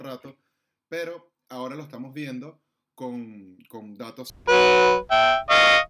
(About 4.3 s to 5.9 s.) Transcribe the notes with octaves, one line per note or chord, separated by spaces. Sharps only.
F#3 B4
E5 G5
D#5 F5 C#6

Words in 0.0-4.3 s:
rato, pero ahora lo estamos viendo con, con datos